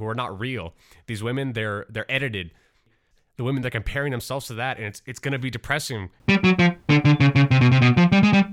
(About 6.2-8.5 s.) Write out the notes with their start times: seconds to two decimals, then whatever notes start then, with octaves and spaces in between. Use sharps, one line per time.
6.29 G3
6.44 F#3
6.59 F3
6.90 D3
7.05 D3
7.20 C#3
7.36 C#3
7.51 C3
7.61 B2
7.72 C3
7.82 B2
7.97 F3
8.12 G3
8.23 G#3
8.33 G3